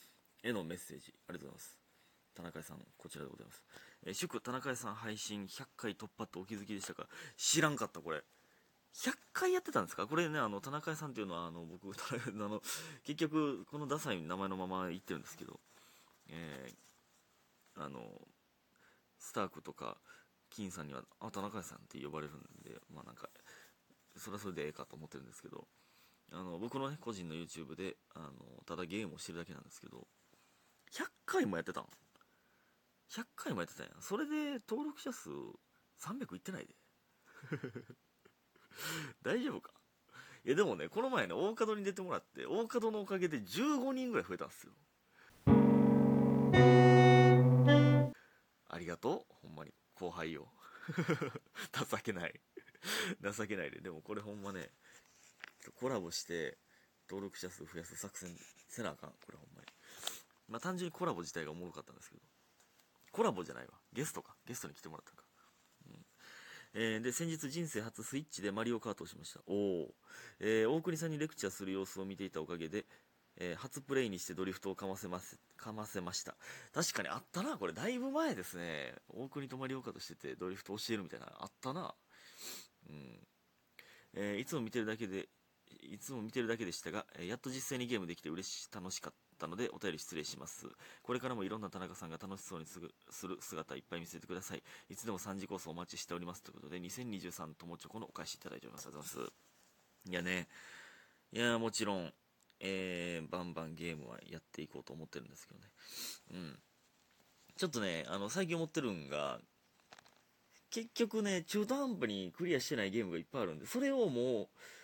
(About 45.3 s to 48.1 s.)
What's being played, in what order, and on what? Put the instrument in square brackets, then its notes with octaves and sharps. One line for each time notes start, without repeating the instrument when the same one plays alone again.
[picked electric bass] C#3 G#3 A#3
[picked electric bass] C3 B3 [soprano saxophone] F#4
[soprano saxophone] D4